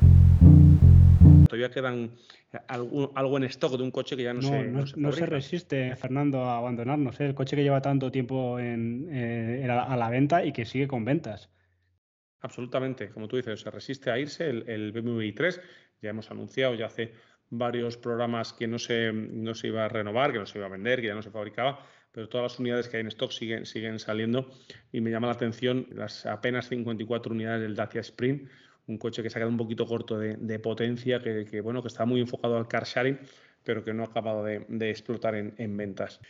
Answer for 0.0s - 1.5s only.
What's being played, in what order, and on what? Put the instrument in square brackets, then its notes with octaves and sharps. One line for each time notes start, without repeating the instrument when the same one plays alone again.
[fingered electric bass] F1
F2 D3
F1
F2 D3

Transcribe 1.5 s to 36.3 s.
Todavía quedan algo, en stock de un coche que ya no, se No, no, se, resiste, Fernando, a abandonarnos. ¿eh? El coche que lleva tanto tiempo en, eh, a la venta y que sigue con ventas. Absolutamente, como tú dices, se resiste a irse el, el BMW i3. Ya hemos anunciado ya hace varios programas que no se, no se iba a renovar, que no se iba a vender, que ya no se fabricaba, pero todas las unidades que hay en stock siguen, siguen saliendo y me llama la atención las apenas 54 unidades del Dacia Sprint, un coche que se ha quedado un poquito corto de, potencia, que, bueno, que está muy enfocado al car sharing, pero que no ha acabado de, explotar en, ventas.